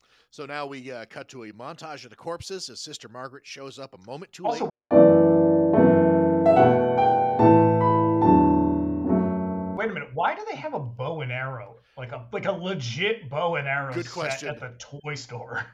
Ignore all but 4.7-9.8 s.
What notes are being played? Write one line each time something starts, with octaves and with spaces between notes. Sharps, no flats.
F#2 E3 A3 D5
F#2 E3 A3
E5
B2 A3 F#5
G5
A2 E3 A3 A5
B5
E2 D3 F#3 A3 A5
F#2 F#3 A3